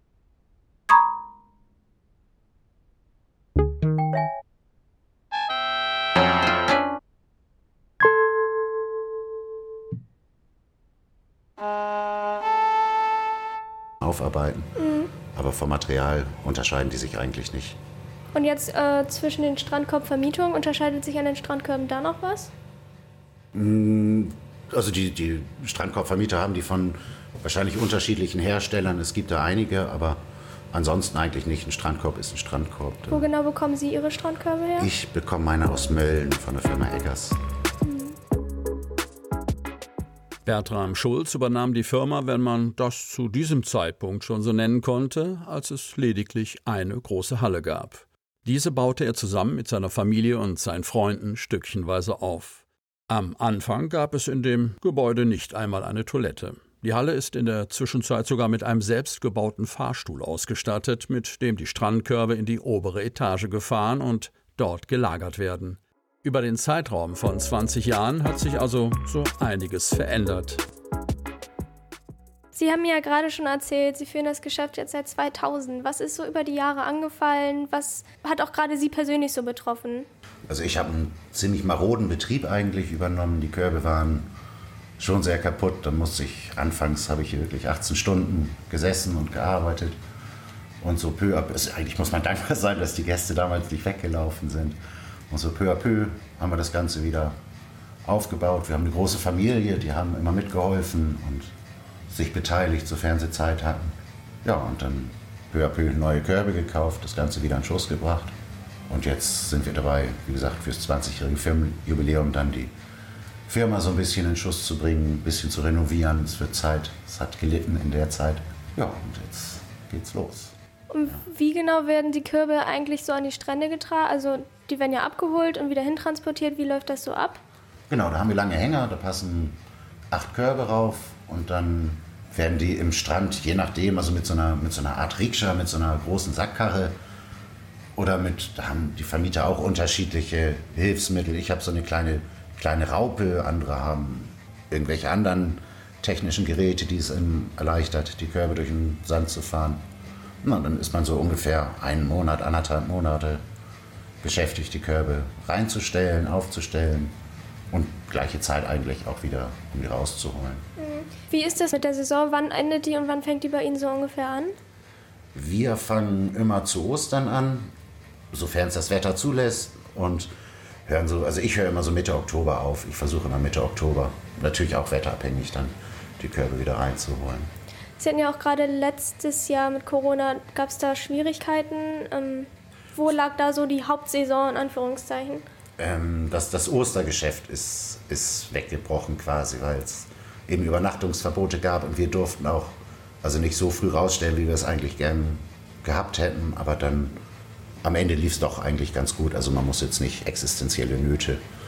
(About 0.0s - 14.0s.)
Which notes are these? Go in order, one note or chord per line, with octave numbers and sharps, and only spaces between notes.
A#5 B5 C#6 D#6 G#6
D2 G#4
D#3
G5
C#5 E5 G#5
G#5 A5
E5 G5
F2 F#3 C#4
F4 C5
C#4 D4 B4
A4 C6 G#6
G#3
A4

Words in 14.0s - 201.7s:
Aufarbeiten. Mhm. Aber vom Material unterscheiden die sich eigentlich nicht. Und jetzt äh, zwischen den Strandkorbvermietungen, unterscheidet sich an den Strandkörben da noch was? Mm, also die, die Strandkorbvermieter haben die von wahrscheinlich unterschiedlichen Herstellern. Es gibt da einige, aber Ansonsten eigentlich nicht. Ein Strandkorb ist ein Strandkorb. Wo genau bekommen Sie Ihre Strandkörbe her? Ich bekomme meine aus Mölln von der Firma Eggers. Bertram Schulz übernahm die Firma, wenn man das zu diesem Zeitpunkt schon so nennen konnte, als es lediglich eine große Halle gab. Diese baute er zusammen mit seiner Familie und seinen Freunden stückchenweise auf. Am Anfang gab es in dem Gebäude nicht einmal eine Toilette. Die Halle ist in der Zwischenzeit sogar mit einem selbstgebauten Fahrstuhl ausgestattet, mit dem die Strandkörbe in die obere Etage gefahren und dort gelagert werden. Über den Zeitraum von 20 Jahren hat sich also so einiges verändert. Sie haben mir ja gerade schon erzählt, Sie führen das Geschäft jetzt seit 2000. Was ist so über die Jahre angefallen? Was hat auch gerade Sie persönlich so betroffen? Also ich habe einen ziemlich maroden Betrieb eigentlich übernommen. Die Körbe waren schon sehr kaputt. Dann musste ich, anfangs habe ich hier wirklich 18 Stunden gesessen und gearbeitet. Und so peu à peu, also eigentlich muss man dankbar sein, dass die Gäste damals nicht weggelaufen sind. Und so peu à peu haben wir das Ganze wieder aufgebaut. Wir haben eine große Familie, die haben immer mitgeholfen und sich beteiligt, sofern sie Zeit hatten. Ja, und dann peu à peu neue Körbe gekauft, das Ganze wieder in Schuss gebracht. Und jetzt sind wir dabei, wie gesagt, fürs 20-jährige Firmenjubiläum dann die Firma so ein bisschen in Schuss zu bringen, ein bisschen zu renovieren. Es wird Zeit, es hat gelitten in der Zeit. Ja, und jetzt geht's los. Und wie genau werden die Körbe eigentlich so an die Strände getragen? Also die werden ja abgeholt und wieder hintransportiert. Wie läuft das so ab? Genau, da haben wir lange Hänger, da passen acht Körbe rauf und dann werden die im Strand, je nachdem, also mit so einer, mit so einer Art Rikscha, mit so einer großen Sackkarre oder mit, da haben die Vermieter auch unterschiedliche Hilfsmittel. Ich habe so eine kleine, kleine Raupe, andere haben irgendwelche anderen technischen Geräte, die es ihnen erleichtert, die Körbe durch den Sand zu fahren. Na, dann ist man so ungefähr einen Monat, anderthalb Monate beschäftigt, die Körbe reinzustellen, aufzustellen und gleiche Zeit eigentlich auch wieder, um die rauszuholen. Wie ist das mit der Saison? Wann endet die und wann fängt die bei Ihnen so ungefähr an? Wir fangen immer zu Ostern an, sofern es das Wetter zulässt und hören so, also ich höre immer so Mitte Oktober auf. Ich versuche immer Mitte Oktober, natürlich auch wetterabhängig dann, die Körbe wieder reinzuholen. Sie hatten ja auch gerade letztes Jahr mit Corona, gab es da Schwierigkeiten? Ähm, wo lag da so die Hauptsaison in Anführungszeichen? Ähm, das, das Ostergeschäft ist, ist weggebrochen quasi, weil es eben Übernachtungsverbote gab und wir durften auch also nicht so früh rausstellen, wie wir es eigentlich gern gehabt hätten, aber dann am Ende lief es doch eigentlich ganz gut. Also man muss jetzt nicht existenzielle Nöte